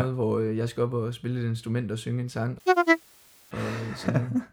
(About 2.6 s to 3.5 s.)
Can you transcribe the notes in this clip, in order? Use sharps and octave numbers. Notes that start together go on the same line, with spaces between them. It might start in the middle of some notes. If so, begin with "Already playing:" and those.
F#4
F4
E4